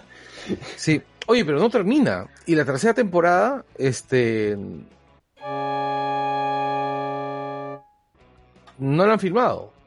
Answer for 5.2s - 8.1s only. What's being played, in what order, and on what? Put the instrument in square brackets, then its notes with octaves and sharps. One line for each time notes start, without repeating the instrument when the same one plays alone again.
[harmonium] C#3 D5 [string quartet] G#5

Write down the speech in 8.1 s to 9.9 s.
no la han filmado.